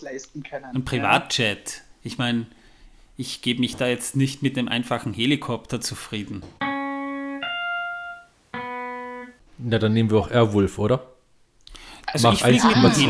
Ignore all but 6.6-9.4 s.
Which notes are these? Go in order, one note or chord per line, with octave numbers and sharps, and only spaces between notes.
C#4
F5
B3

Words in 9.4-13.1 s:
Na, dann nehmen wir auch Airwolf, oder? Also Mach ich fliege mit dem